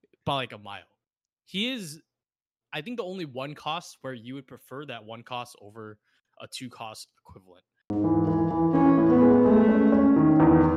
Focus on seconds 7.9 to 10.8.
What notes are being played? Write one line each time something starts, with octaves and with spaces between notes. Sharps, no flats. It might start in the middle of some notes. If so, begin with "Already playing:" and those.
Already playing: G#2
E3
E3
E3
E3 C#4
A2
B3
G#3
G#3 A3
C#4
C#4
D#3
E2